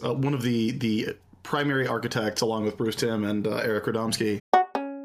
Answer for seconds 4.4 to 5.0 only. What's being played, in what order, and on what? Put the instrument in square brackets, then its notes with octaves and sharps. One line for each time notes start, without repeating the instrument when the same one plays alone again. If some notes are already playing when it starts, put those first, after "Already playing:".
[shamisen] F#4
C#4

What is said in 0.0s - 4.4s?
uh, one of the the primary architects, along with Bruce Timm and uh, Eric Radomski,